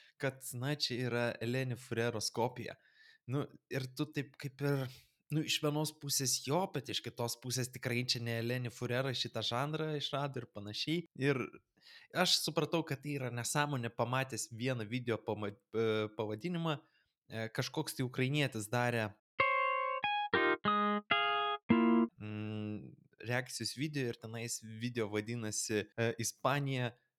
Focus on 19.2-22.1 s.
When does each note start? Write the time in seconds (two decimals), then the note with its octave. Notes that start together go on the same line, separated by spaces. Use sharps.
19.40 C5 C#5
20.04 G#5
20.34 D#4 F4 G4 A#4
20.65 G#3 D#6
21.11 G#4 F5
21.70 A#3 E4 F4